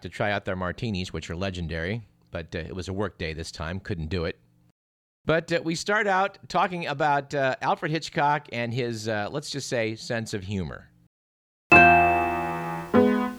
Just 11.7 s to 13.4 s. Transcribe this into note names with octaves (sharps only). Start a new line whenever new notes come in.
E2 F4 G5 E7
G#3 B3